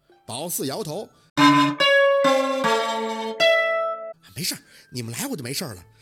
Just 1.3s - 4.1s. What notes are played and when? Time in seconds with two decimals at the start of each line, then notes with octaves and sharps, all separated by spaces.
1.37 C#3
1.80 C#5
2.24 C4
2.64 A3
3.40 E5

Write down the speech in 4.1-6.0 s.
没事你们来我就没事了。